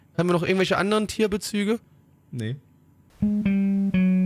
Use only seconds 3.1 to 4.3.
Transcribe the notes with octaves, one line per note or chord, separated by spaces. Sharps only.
G#3
G3
F#3